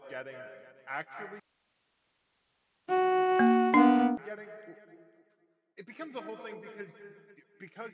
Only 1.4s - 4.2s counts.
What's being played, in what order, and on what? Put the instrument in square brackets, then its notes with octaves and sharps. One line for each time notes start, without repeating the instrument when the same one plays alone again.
[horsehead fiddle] F#4
[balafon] A#3
[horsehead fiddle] A#3 B3 [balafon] D4